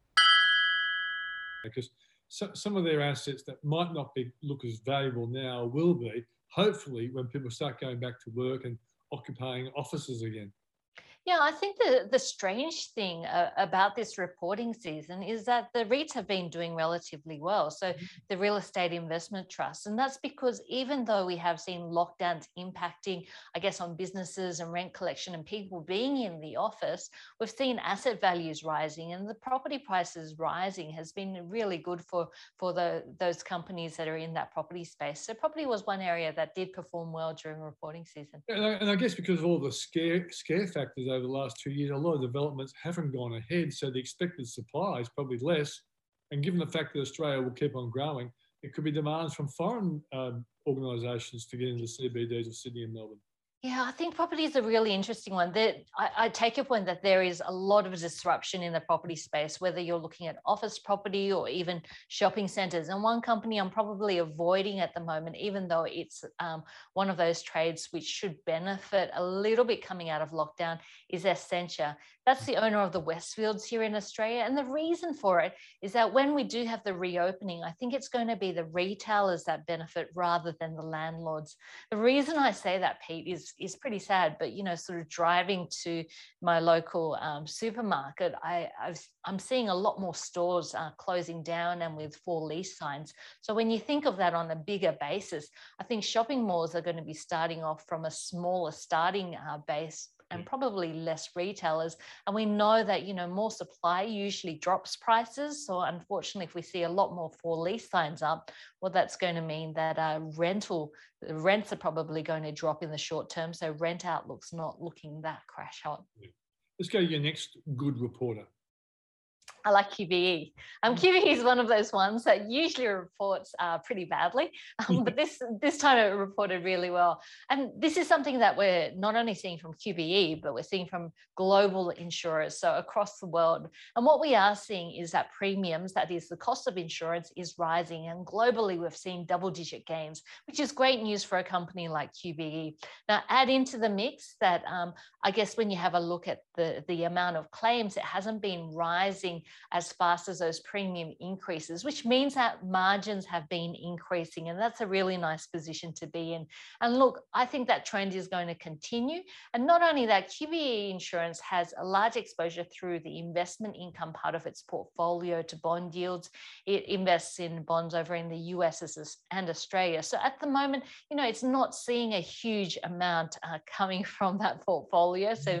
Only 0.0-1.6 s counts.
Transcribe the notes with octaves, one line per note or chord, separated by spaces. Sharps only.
E6 F#6 G#6 B6 F#7 G7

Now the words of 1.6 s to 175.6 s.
Because so, some of their assets that might not be look as valuable now will be, hopefully, when people start going back to work and occupying offices again. Yeah, I think the, the strange thing uh, about this reporting season is that the REITs have been doing relatively well. So mm-hmm. the real estate investment trusts. And that's because even though we have seen lockdowns impacting, I guess, on businesses and rent collection and people being in the office, we've seen asset values rising and the property prices rising has been really good for, for the, those companies that are in that property space. So property was one area that did perform well during reporting season. And I, and I guess because of all the scare, scare factors over the last two years, a lot of developments haven't gone ahead. So the expected supply is probably less. And given the fact that Australia will keep on growing, it could be demands from foreign um, organisations to get into the CBDs of Sydney and Melbourne. Yeah, I think property is a really interesting one. That I, I, take your point that there is a lot of disruption in the property space, whether you're looking at office property or even shopping centres. And one company I'm probably avoiding at the moment, even though it's um, one of those trades which should benefit a little bit coming out of lockdown, is Scentre. That's the owner of the Westfields here in Australia. And the reason for it is that when we do have the reopening, I think it's going to be the retailers that benefit rather than the landlords. The reason I say that, Pete, is is pretty sad. But you know, sort of driving to my local um, supermarket, I, i am seeing a lot more stores uh, closing down and with for lease signs. So when you think of that on a bigger basis, I think shopping malls are going to be starting off from a smaller starting uh, base and probably less retailers. And we know that, you know, more supply usually drops prices. So unfortunately, if we see a lot more for lease signs up, well, that's going to mean that uh, rental rents are probably going to drop in the short term. So rent outlook's not looking that crash hot. Let's go to your next good reporter. I like QBE. Um, mm. QBE is one of those ones that usually reports uh, pretty badly, um, but this this time it reported really well. And this is something that we're not only seeing from QBE, but we're seeing from global insurers, so across the world. And what we are seeing is that premiums, that is the cost of insurance, is rising. And globally, we've seen double-digit gains, which is great news for a company like QBE. Now, add into the mix that um, I guess when you have a look at the the amount of claims, it hasn't been rising as fast as those premium increases, which means that margins have been increasing. And that's a really nice position to be in. And look, I think that trend is going to continue. And not only that, QBE Insurance has a large exposure through the investment income part of its portfolio to bond yields. It invests in bonds over in the US and Australia. So at the moment, you know, it's not seeing a huge amount uh, coming from that portfolio, so mm-hmm.